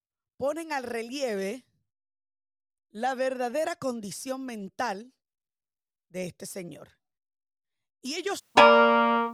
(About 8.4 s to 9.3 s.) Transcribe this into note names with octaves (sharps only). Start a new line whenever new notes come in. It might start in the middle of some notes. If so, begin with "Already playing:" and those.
A#3 A#4 D5 G#5 B5